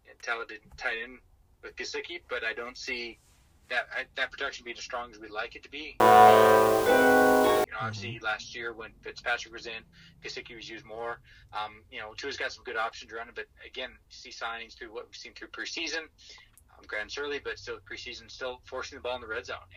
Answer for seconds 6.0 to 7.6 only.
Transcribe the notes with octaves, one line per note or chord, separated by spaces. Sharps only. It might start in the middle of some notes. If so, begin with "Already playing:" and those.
Already playing: A2 F#4 B4 F#5
E4 G4 C5 D#5
G#2 C4 D#4 F#4 B4
A#3 D4 F#4